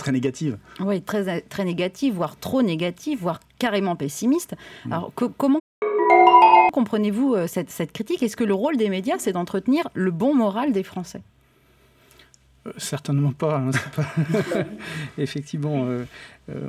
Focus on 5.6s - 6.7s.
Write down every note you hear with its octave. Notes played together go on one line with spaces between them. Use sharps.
G#4
F4
F#5
B5
A5
F#5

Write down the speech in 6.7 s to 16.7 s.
comprenez-vous cette, cette critique? Est-ce que le rôle des médias, c'est d'entretenir le bon moral des Français? Certainement pas. Hein, Effectivement, euh, euh,